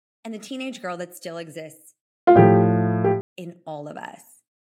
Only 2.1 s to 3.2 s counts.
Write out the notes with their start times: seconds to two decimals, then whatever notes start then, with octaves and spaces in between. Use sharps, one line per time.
2.27 F4
2.35 A2 F3 G4
3.04 G4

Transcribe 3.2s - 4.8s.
in all of us.